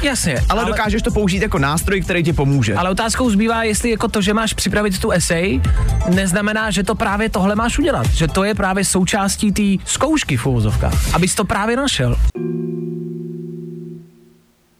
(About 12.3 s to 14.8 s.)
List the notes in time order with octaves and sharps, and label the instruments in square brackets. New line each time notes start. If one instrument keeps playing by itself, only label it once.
[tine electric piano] E3 A#3 F4 F#4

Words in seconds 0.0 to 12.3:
Jasně, Ale, ale- dokážeš to použít jako nástroj, který ti pomůže. Ale otázkou zbývá, jestli jako to, že máš připravit tu esej, neznamená, že to právě tohle máš udělat. Že to je právě součástí té zkoušky v uvozovkách. Abys to právě našel.